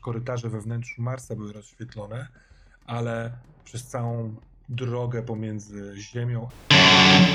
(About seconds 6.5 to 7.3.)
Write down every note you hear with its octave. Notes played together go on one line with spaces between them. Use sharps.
F#2 D3